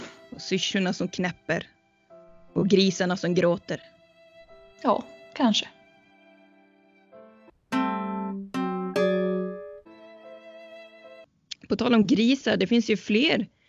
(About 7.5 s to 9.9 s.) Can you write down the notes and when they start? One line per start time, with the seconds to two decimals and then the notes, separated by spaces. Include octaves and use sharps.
7.72 G3 A3 C4
8.54 F#3 C4
8.96 F#3 G#4 D5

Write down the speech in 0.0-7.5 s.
Och syrsorna som knäpper. Och grisarna som gråter. Ja, kanske.